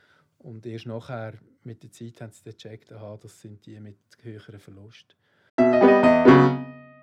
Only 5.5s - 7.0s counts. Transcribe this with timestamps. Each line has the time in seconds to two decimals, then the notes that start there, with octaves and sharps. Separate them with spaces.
5.58 B2 E5
5.73 D#5
5.81 G3 B3
5.88 D#5
6.03 E2 D#5
6.25 C#3 F#3 B3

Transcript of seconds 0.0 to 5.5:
Und erst nachher, mit der Zeit, haben sie dann gecheckt, aha, das sind die mit höheren Verlust.